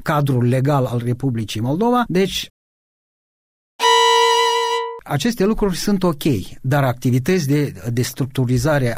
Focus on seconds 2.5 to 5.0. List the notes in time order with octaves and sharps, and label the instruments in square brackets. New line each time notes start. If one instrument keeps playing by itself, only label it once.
[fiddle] A#4 B5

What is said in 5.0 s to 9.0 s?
aceste lucruri sunt ok, dar activități de, de structurizare